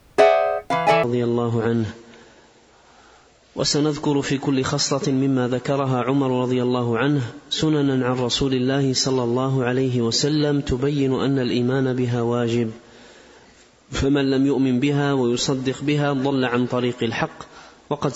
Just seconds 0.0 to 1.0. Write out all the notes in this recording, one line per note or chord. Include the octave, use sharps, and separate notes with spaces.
G#4 C5 D5 E5 F#5
E3 B4 F5
E3 A4 D5 E5 G#5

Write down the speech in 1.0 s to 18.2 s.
رضي الله عنه. وسنذكر في كل خصله مما ذكرها عمر رضي الله عنه سننا عن رسول الله صلى الله عليه وسلم تبين أن الإيمان بها واجب. فمن لم يؤمن بها ويصدق بها ضل عن طريق الحق. وقد